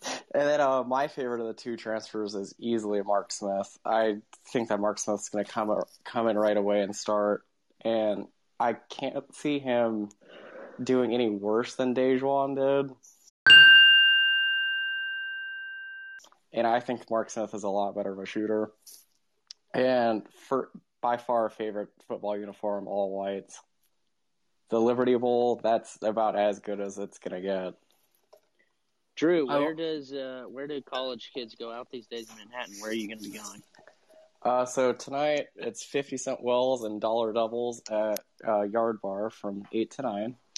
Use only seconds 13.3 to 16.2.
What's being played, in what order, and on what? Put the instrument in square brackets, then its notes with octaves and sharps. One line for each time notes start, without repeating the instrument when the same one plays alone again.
[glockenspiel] G6 F7